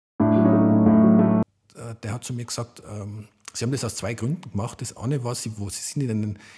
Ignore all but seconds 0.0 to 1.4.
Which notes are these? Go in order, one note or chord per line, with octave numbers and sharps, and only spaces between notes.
A2 D4 E4
F#3
C#4 D#4
A3
A2
A2
F#3
A3